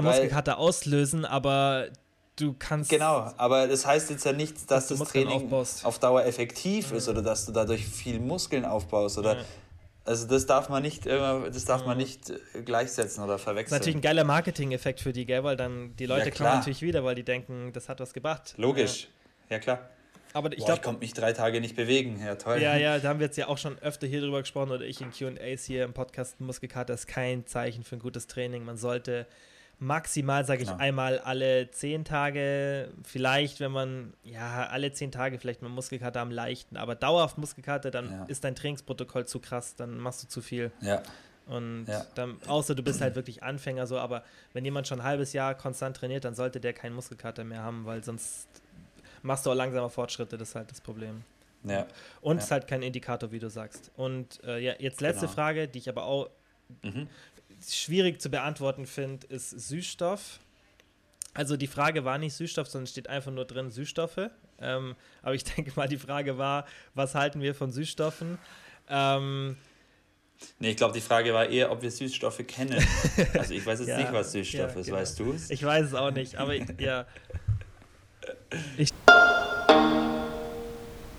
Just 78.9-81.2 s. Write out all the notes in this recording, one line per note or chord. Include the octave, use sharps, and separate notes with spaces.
F5
D#3 A#3